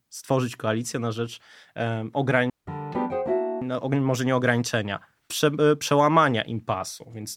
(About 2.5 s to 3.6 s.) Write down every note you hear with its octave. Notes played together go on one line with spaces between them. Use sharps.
D3 G3 A#4
G3 B3 D4 D#4 G4 G#4
G#4 C5 F#5 G5
A#3 D4 E4 F#4 D#5 E5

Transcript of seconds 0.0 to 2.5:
stworzyć koalicję na rzecz um,